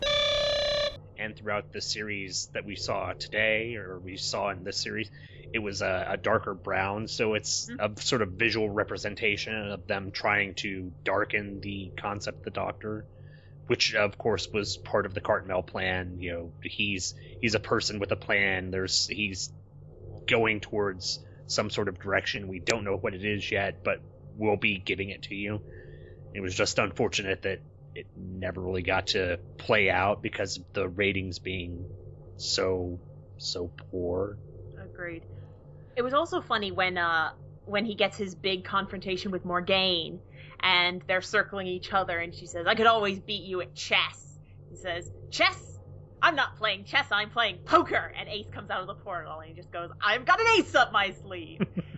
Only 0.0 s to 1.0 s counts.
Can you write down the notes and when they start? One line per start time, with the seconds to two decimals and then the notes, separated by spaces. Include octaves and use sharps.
0.02 C#5 D5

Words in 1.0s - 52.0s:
and throughout the series that we saw today or we saw in this series, it was a, a darker brown. So it's a sort of visual representation of them trying to darken the concept of the Doctor which of course was part of the Cartmel plan. You know, he's he's a person with a plan. There's he's going towards some sort of direction. We don't know what it is yet, but we'll be giving it to you. It was just unfortunate that it never really got to play out because of the ratings being so so poor. Agreed. It was also funny when uh when he gets his big confrontation with Morgaine and they're circling each other and she says, I could always beat you at chess. He says, Chess? I'm not playing chess, I'm playing poker and Ace comes out of the portal and he just goes, I've got an ace up my sleeve.